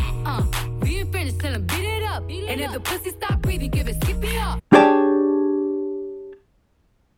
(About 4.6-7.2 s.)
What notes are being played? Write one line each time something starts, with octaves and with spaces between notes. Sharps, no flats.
D4 G4 G#4 C#5 D5 A5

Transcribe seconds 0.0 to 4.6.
Uh, we ain't finished, tell him beat it up. and if the pussy stop breathing, give it skip it up.